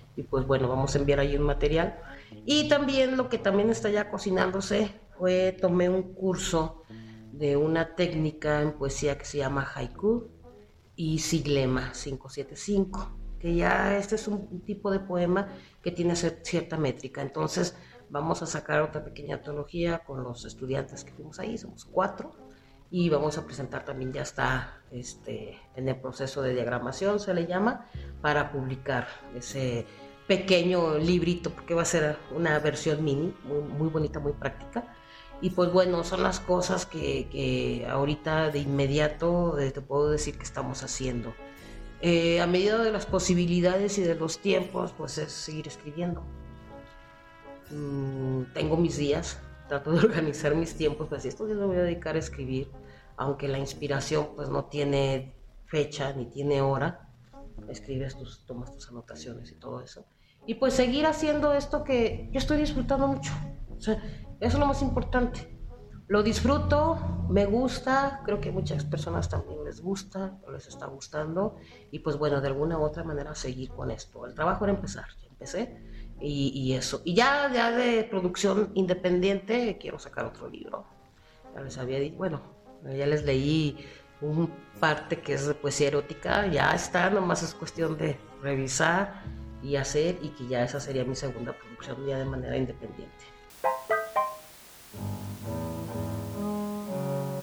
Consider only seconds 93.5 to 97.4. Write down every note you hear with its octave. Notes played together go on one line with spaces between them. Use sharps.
C5 E5 G#5 A#5 C6
A4 E5 D#6 G6
D#5 G5 C6
G1 G#2
E2 A2
E2 G#2
G#3
C#3 F#3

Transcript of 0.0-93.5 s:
y pues bueno, vamos a enviar ahí un material. Y también lo que también está ya cocinándose fue, tomé un curso de una técnica en poesía que se llama haiku y siglema 575, que ya este es un tipo de poema que tiene cierta métrica. Entonces vamos a sacar otra pequeña antología con los estudiantes que fuimos ahí, somos cuatro, y vamos a presentar también, ya está este, en el proceso de diagramación, se le llama, para publicar ese pequeño librito, porque va a ser una versión mini, muy, bonita, muy práctica. Y pues bueno, son las cosas que, ahorita de inmediato eh, te puedo decir que estamos haciendo. Eh, a medida de las posibilidades y de los tiempos, pues es seguir escribiendo. Mm, tengo mis días, trato de organizar mis tiempos, pues estos días me voy a dedicar a escribir, aunque la inspiración pues no tiene fecha ni tiene hora. Escribes tus, tomas tus anotaciones y todo eso y pues seguir haciendo esto que yo estoy disfrutando mucho. Eso es lo más importante. Lo disfruto, me gusta, creo que muchas personas también les gusta, o les está gustando, y pues bueno, de alguna u otra manera seguir con esto. El trabajo era empezar, ya empecé, y, eso. Y ya, ya de producción independiente, quiero sacar otro libro. Ya les había dicho, bueno, ya les leí un parte que es de poesía erótica, ya está, nomás es cuestión de revisar y hacer y que ya esa sería mi segunda producción ya de manera independiente.